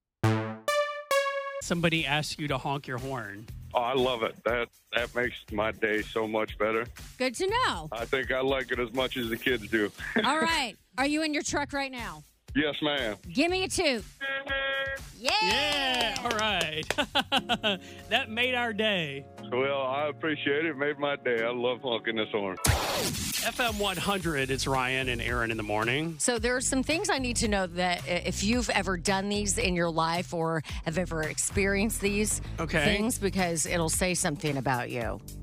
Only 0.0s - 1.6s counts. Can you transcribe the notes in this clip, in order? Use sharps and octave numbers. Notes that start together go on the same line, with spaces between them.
A2
D5
C#5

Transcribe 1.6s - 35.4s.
somebody asks you to honk your horn? Oh, I love it. That that makes my day so much better. Good to know. I think I like it as much as the kids do. All right. Are you in your truck right now? Yes, ma'am. Give me a two. Yeah. Yeah, all right. that made our day. Well, I appreciate it. Made my day. I love honking this horn. FM 100. It's Ryan and Erin in the morning. So there are some things I need to know that uh, if you've ever done these in your life or have ever experienced these Okay. things because it'll say something about you.